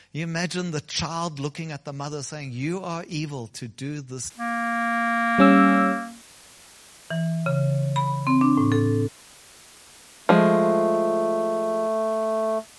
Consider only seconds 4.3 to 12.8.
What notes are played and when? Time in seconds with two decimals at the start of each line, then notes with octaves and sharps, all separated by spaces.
4.38 A#3
5.38 G3 C#4 E6
7.10 E3
7.46 C#3
7.96 B5
8.27 C4
8.41 D4
8.57 A2
8.72 A4
10.29 F3 G#3 A3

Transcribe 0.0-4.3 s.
You imagine the child looking at the mother saying, you are evil to do this